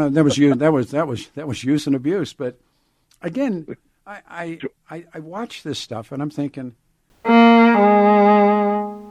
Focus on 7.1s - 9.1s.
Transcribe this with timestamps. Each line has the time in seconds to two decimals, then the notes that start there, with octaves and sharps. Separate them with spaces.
7.28 A#3
7.79 G#3